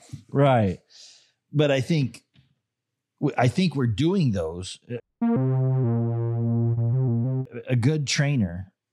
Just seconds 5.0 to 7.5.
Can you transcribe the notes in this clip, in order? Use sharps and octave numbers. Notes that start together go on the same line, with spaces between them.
A#3
C3
A#2
A#2
C3
A#2
C3